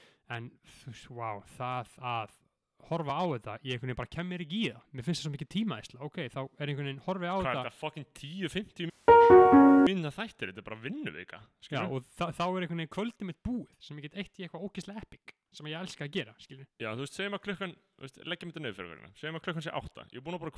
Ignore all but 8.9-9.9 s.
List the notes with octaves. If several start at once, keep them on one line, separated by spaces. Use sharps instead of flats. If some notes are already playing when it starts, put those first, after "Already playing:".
A#4
F#4
C#4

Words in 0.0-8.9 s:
en wow, það að horfa á þetta, ég einhvern veginn bara kem mér ekki í það mér finnst það svo mikið tímaæsla, ok, þá er einhvern veginn horfi á hvað er þetta fucking 10-50